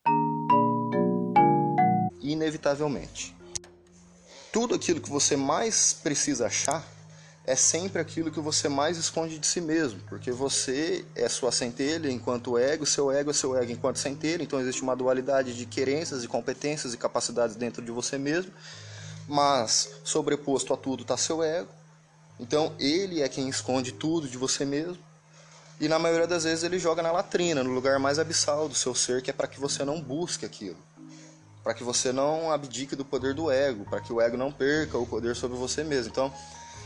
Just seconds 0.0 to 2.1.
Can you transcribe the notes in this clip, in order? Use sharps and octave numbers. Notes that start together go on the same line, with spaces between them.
D#3 A#3 D4 G#4 A#5
B2 A#3 D4 G#4 D5 B5
F#3 B3 F4 G#4 D5
D3 G#3 D4 F4 A#4 G#5
A#2 F3 G#3 F#5